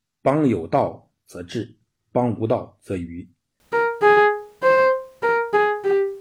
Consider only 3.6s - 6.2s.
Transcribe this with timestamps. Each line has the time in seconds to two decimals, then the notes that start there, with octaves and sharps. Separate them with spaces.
3.73 A#4
4.02 G#4
4.63 C5
5.23 A#4
5.53 G#4
5.84 G4